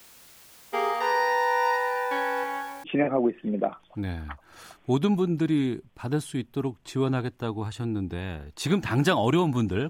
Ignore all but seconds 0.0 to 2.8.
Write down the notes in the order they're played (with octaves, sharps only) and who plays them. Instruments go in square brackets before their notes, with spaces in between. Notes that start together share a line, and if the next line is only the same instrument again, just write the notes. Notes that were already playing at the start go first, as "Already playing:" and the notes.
[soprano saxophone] A#3 [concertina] G4 G#4
[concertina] B4 G5 A5 [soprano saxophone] A#5
[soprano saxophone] C#4